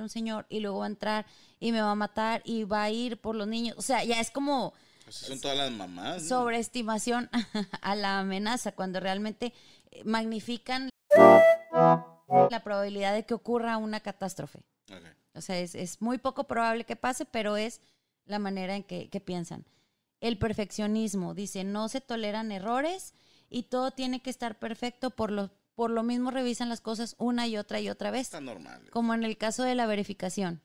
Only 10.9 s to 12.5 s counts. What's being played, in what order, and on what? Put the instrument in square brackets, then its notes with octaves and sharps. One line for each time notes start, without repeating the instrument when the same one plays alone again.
[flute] D5
[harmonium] A#2 G3 A#3 D4 G4 [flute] E5
[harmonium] E3 B3 E4
[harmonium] C#3 F#3 B3 [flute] F#5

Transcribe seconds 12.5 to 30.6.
la probabilidad de que ocurra una catástrofe. Ok. O sea, es, es muy poco probable que pase, pero es la manera en que, que piensan. El perfeccionismo, dice, no se toleran errores y todo tiene que estar perfecto, por lo, por lo mismo revisan las cosas una y otra y otra vez. Está normal. Como en el caso de la verificación,